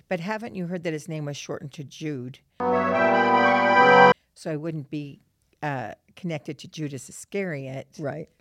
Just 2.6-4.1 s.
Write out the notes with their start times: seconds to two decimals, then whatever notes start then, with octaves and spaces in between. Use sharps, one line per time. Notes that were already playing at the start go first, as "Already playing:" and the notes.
Already playing: G2 F#3 B3
2.72 C#5 E5
2.92 A#2 G3 B3 E5 G5
3.12 G5 B5
3.33 G5 B5
3.45 C#6
3.53 G5 B5
3.73 C#3 F#3 B3